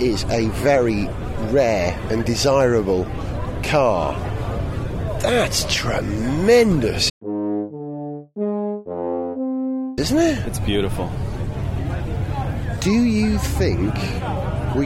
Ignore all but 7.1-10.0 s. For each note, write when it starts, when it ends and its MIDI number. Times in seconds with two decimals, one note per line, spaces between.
7.24 7.63 44
7.71 8.19 50
8.37 8.75 56
8.87 9.34 41
9.36 9.92 60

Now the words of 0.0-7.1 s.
is a very rare and desirable car. That's tremendous,